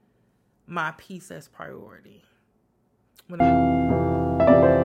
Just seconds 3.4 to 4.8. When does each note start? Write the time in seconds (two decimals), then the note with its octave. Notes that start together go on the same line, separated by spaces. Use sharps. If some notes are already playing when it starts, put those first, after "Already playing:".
Already playing: F2 C3 E3 F5
3.89 F2 C3 E3
4.40 E5
4.47 F2 C3 E3 D5
4.63 C5